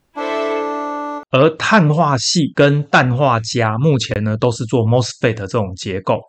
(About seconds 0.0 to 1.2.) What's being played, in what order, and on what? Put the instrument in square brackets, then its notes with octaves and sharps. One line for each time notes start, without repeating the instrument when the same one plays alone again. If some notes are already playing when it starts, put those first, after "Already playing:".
[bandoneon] D4 [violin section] E4 A4 C5 E5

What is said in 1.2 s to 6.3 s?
而碳化矽跟氮化镓目前呢，都是做 MOSFET 这种结构。